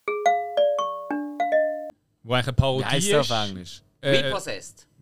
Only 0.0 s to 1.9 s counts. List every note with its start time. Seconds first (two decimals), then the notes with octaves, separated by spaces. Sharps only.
0.08 G#4
0.26 F5
0.57 D5
0.79 C#6
1.11 D4
1.40 F5
1.52 D#5